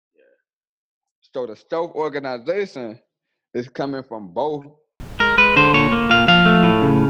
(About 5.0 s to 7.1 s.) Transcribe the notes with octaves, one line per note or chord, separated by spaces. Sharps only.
G#3 A#4
G#3 B4
D3 C5
A#2 C#5
A#3
A#2 F5
F3 F5
A3
A2
C#3